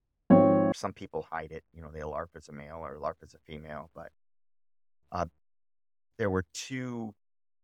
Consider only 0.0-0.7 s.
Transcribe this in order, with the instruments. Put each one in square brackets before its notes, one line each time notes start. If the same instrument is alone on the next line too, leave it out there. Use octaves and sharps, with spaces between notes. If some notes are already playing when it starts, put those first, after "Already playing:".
[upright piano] G#1 G#2 F3 C4 C#5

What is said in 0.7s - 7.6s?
Some people hide it. You know, they'll LARP as a male or LARP as a female. But uh, there were two